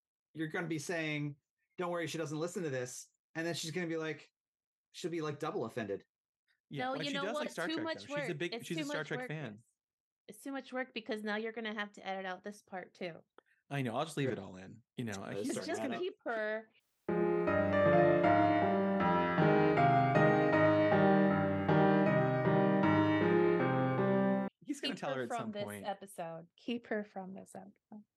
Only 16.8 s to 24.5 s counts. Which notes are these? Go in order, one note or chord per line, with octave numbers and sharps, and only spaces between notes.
F3 G#3
G2 D#5
D5
D3 F3
F5
D#5
G#2 F5
G3
F2
D#3 G#3
C3 F5
D#3 G#3 D#5
G#2 D#5
D#3 G3
G2
D#3 G3
C3 D#5
D#3 G3
G#2
F3 G#3
C3 C5
G3